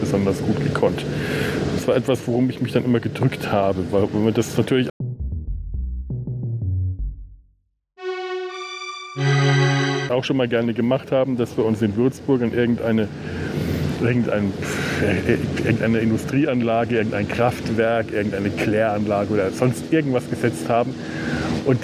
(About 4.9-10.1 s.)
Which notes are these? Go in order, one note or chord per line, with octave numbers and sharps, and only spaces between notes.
B2
C2
D#2
F1
B1
B2
B2
A#2
F#2
F#1
F#4
D6
C#3 F#4 G#4 G6 B6